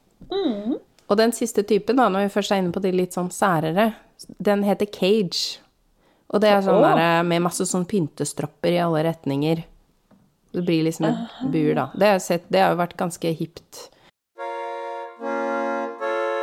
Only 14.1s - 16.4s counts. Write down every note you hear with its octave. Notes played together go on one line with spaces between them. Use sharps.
F4 A#4 C#5 F5
A#3 C#4 F4
F4 A4 C#5